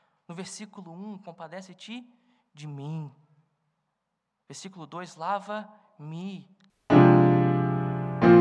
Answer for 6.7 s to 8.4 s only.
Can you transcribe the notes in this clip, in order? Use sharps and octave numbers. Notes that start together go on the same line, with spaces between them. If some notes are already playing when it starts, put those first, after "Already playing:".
C3 F3 G#3 D4
A#2 F3 C4